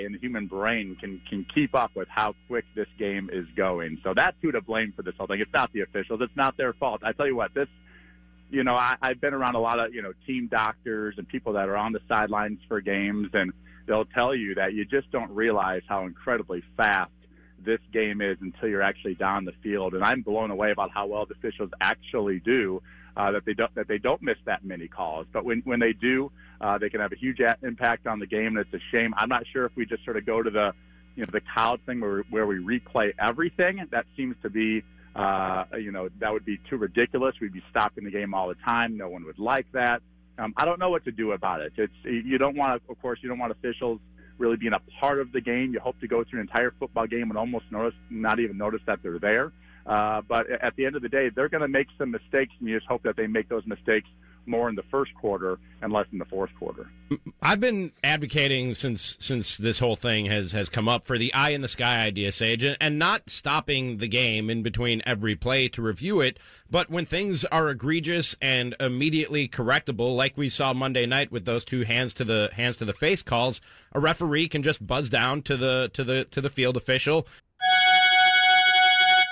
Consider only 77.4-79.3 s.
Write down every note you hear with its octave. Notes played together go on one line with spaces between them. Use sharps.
F#5 G#6